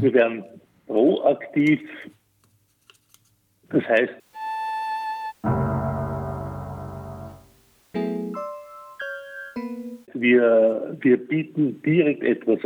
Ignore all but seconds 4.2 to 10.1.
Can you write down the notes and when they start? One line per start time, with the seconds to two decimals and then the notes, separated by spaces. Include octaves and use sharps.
4.38 A5
5.44 F#1 C2 A2
7.94 F#3 A3 B3 E4 G#4
8.34 D5 C6 E6
9.00 C#5 F6 G6 G#6
9.56 A#3 B3 B4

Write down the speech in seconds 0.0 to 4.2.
Wir werden proaktiv das heißt,